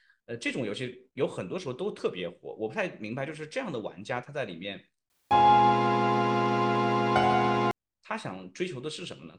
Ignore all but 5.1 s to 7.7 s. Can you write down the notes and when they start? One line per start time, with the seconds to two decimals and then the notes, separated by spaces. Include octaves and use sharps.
5.31 B2 G#3 C4 F4 G#5
7.16 F#5